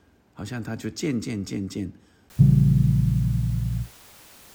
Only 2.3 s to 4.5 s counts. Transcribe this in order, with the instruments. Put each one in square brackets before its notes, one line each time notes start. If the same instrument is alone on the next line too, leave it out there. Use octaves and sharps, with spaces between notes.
[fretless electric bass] A#1 C#3 E3 G3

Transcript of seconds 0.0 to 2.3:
好像他就渐渐渐渐